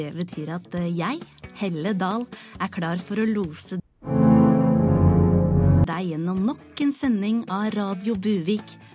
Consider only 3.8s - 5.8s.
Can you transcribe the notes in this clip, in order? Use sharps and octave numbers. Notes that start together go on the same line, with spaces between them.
F2 C#3 E3 A3 C4
F#1 F2 D3 F3 G#3
F#1 E2 C#3 E3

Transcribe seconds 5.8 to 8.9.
deg gjennom nok en sending av Radio Buvik,